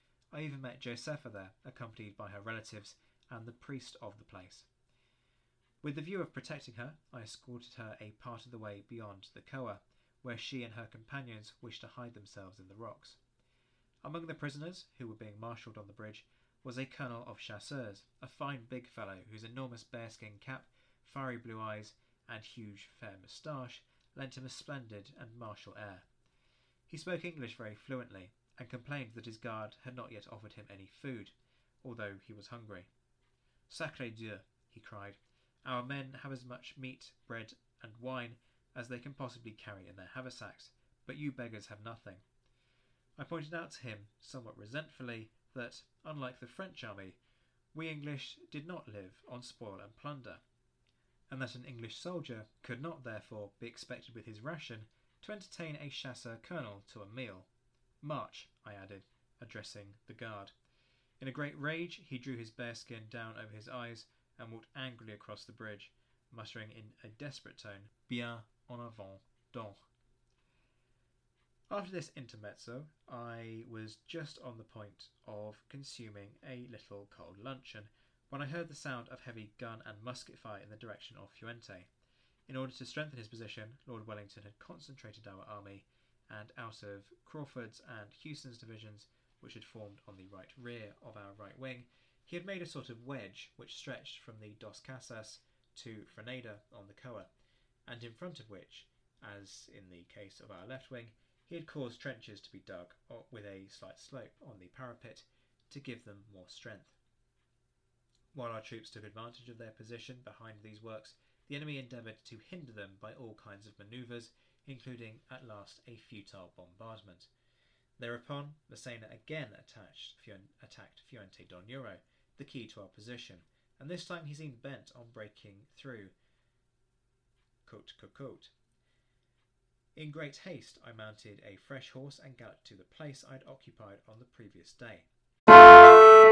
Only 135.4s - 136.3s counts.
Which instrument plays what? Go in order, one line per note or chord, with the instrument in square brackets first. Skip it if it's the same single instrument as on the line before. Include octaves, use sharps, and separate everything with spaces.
[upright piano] A3 [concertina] F4
[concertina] E5